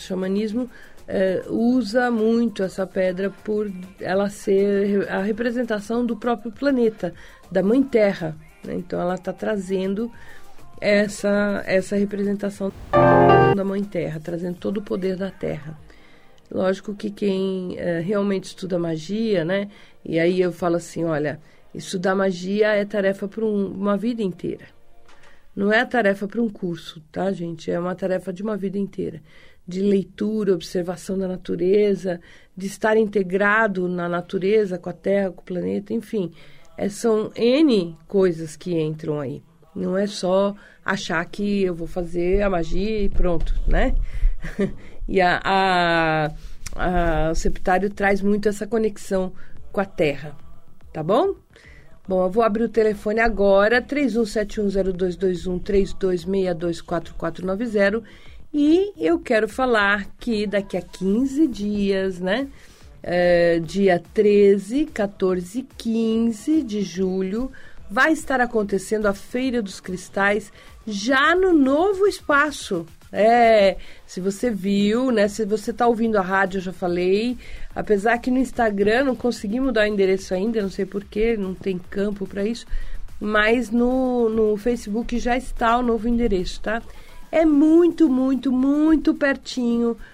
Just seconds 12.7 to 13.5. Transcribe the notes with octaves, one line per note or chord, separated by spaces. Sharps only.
F2 C3 F3 D5
C5
G#4
F4
C3 D#3 G4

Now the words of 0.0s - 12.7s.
xamanismo, é, usa muito essa pedra por ela ser a representação do próprio planeta, da Mãe Terra. Né? Então ela está trazendo essa, essa representação